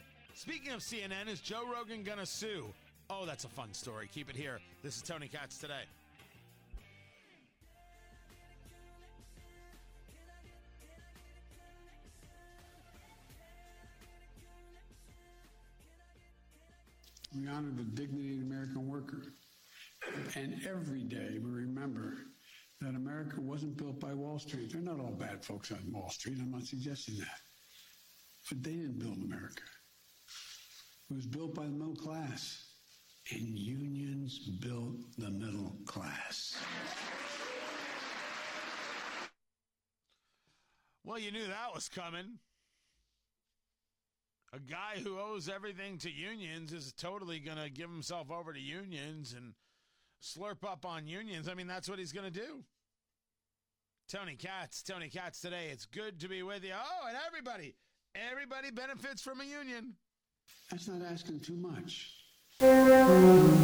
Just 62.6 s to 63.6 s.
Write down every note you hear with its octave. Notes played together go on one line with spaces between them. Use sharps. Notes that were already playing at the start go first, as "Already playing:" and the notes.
C4
C4
F#3
F#3
D#3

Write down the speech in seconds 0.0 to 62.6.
Speaking of CNN, is Joe Rogan going to sue? Oh, that's a fun story. Keep it here. This is Tony Katz today. We honor the dignity of the American worker. And every day we remember that America wasn't built by Wall Street. They're not all bad folks on Wall Street. I'm not suggesting that. But they didn't build America. It was built by the middle class. And unions built the middle class. Well, you knew that was coming. A guy who owes everything to unions is totally going to give himself over to unions and slurp up on unions. I mean, that's what he's going to do. Tony Katz, Tony Katz today. It's good to be with you. Oh, and everybody, everybody benefits from a union. That's not asking too much.